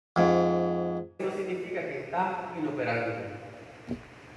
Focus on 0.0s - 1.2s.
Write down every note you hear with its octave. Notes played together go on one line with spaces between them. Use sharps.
F2 G#2